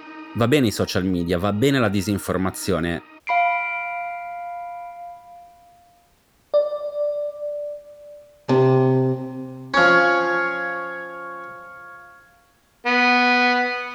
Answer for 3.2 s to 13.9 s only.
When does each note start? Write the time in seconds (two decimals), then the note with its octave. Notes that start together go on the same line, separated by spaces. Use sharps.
3.27 F5 B5 C7 D7
6.54 D5
8.49 C3
9.74 F3 C#4 C#5 F5
12.86 B3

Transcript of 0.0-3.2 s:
Va bene i social media, va bene la disinformazione,